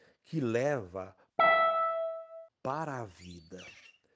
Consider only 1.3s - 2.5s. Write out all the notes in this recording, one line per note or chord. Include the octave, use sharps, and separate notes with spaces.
E5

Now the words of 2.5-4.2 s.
para a vida.